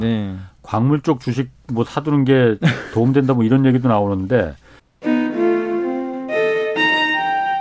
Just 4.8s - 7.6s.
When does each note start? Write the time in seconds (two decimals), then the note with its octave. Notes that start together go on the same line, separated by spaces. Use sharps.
5.03 B3 D#4
5.33 A3 F4
5.82 C4
6.30 A4 D#5
6.76 D#4 A#5
7.15 G5